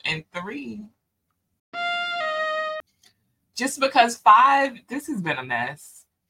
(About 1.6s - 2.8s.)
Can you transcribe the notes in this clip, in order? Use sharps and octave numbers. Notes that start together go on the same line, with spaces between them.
F5
D#5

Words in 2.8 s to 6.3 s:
just because five, this has been a mess.